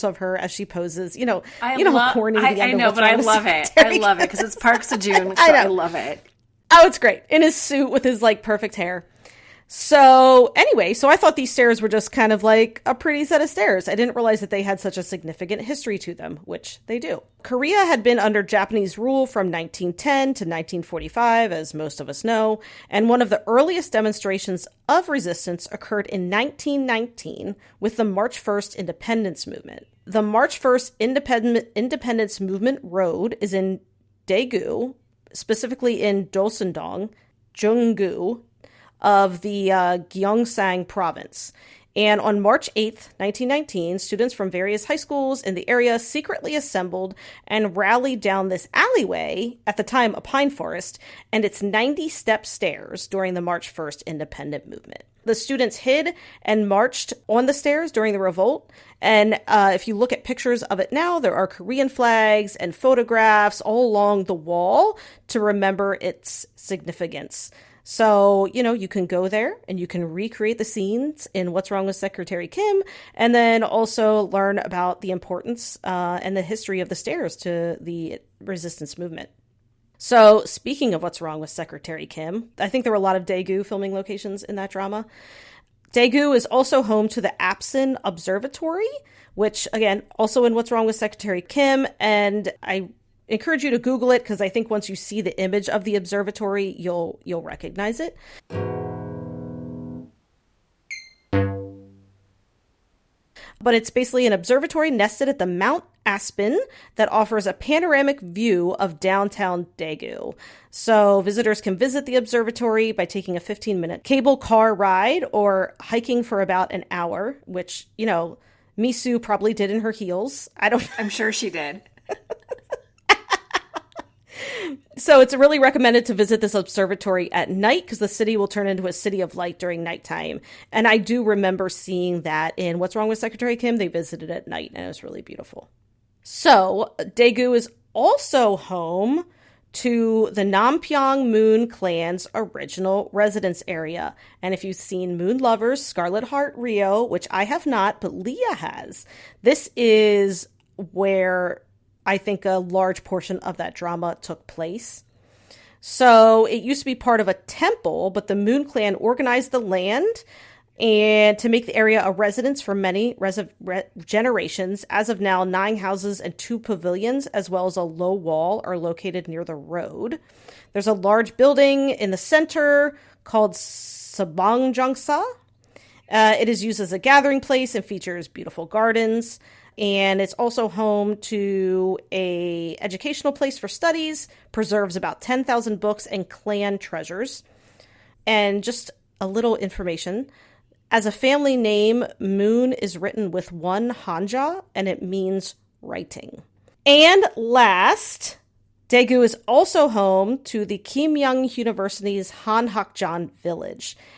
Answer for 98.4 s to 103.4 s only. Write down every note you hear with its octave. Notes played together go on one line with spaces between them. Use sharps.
E2 G#2 B2
C7
G2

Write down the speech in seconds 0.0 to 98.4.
of her as she poses. You know, I you know love, how corny I, the end I of know, but Wrong I love it. I love it because it's Park Seo-joon, so I I, love it. Oh, it's great. In his suit with his like perfect hair. So, anyway, so I thought these stairs were just kind of like a pretty set of stairs. I didn't realize that they had such a significant history to them, which they do. Korea had been under Japanese rule from 1910 to 1945, as most of us know, and one of the earliest demonstrations of resistance occurred in 1919 with the March 1st Independence Movement. The March 1st Independent- Independence Movement Road is in Daegu, specifically in Dosendong, Junggu, of the uh, Gyeongsang province. And on March 8th, 1919, students from various high schools in the area secretly assembled and rallied down this alleyway, at the time a pine forest, and its 90 step stairs during the March 1st independent movement. The students hid and marched on the stairs during the revolt. And uh, if you look at pictures of it now, there are Korean flags and photographs all along the wall to remember its significance. So, you know, you can go there and you can recreate the scenes in What's Wrong with Secretary Kim, and then also learn about the importance uh, and the history of the stairs to the resistance movement. So, speaking of What's Wrong with Secretary Kim, I think there were a lot of Daegu filming locations in that drama. Daegu is also home to the Apsan Observatory, which, again, also in What's Wrong with Secretary Kim, and I encourage you to google it because i think once you see the image of the observatory you'll you'll recognize it.